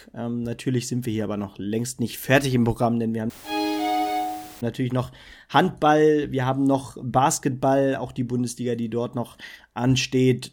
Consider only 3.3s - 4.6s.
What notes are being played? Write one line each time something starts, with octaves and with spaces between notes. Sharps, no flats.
D#4 G#4 G#5
F#5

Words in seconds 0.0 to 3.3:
Ähm, natürlich sind wir hier aber noch längst nicht fertig im Programm, denn wir haben